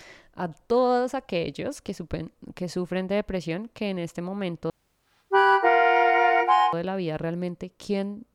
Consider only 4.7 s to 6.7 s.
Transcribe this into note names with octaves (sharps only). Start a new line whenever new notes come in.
G4 B5 F#6 G#6
F4 A#4 F#5
F#5 G#5 A#5 C6